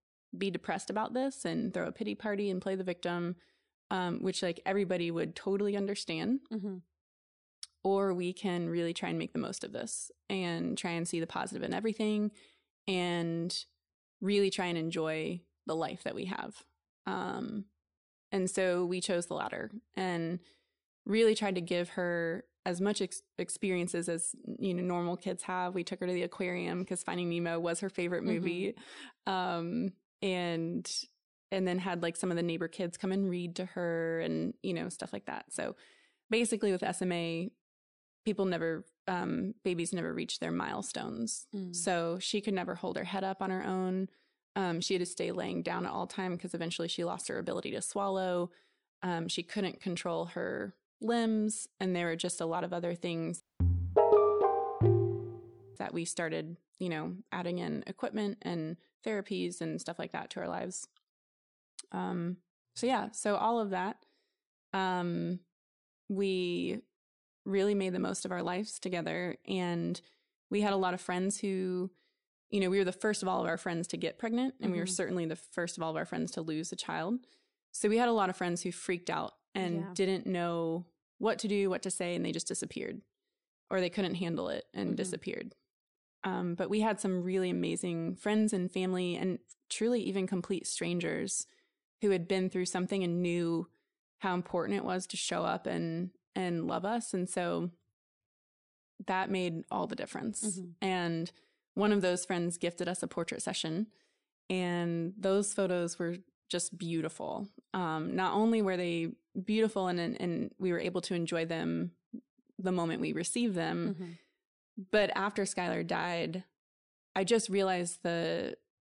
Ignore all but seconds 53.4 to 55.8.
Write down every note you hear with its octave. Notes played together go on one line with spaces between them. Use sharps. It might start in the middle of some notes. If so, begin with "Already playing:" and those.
F2
G#4 A#4 D#5 E5 G#5 A#5
G#4 D#5 D6
G4 A#4 D#5 F#5 G5 C6
A2 F4 G4